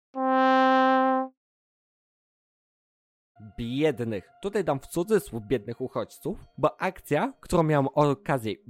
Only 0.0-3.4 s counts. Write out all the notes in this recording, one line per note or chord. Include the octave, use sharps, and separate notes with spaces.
C4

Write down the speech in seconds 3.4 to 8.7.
biednych, tutaj dam w cudzysłów biednych uchodźców, bo akcja, którą miałem okazję